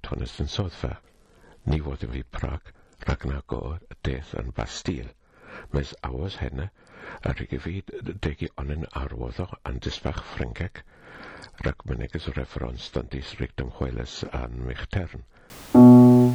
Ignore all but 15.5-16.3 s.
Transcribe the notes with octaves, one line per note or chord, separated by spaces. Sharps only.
B2